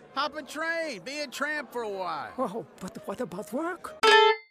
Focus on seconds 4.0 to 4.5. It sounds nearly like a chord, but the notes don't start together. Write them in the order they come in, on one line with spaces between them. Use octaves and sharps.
A4 G#4 A5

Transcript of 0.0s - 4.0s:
Hop a train, be a tramp for a while. Oh, but what about work?